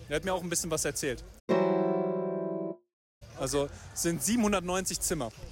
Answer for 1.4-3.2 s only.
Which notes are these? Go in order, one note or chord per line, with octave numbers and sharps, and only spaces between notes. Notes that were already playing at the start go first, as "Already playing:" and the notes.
E3 F#3 G3 E4 F#4 C5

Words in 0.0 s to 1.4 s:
Der hat mir auch ein bisschen was erzählt.